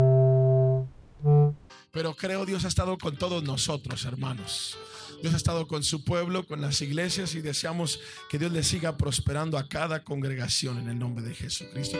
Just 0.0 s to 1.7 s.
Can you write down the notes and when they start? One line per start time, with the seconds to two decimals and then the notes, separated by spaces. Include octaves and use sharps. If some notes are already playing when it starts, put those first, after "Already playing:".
Already playing: C3
1.22 D3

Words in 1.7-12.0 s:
pero creo Dios ha estado con todos nosotros, hermanos. Dios ha estado con su pueblo, con las iglesias y deseamos que Dios le siga prosperando a cada congregación en el nombre de Jesucristo.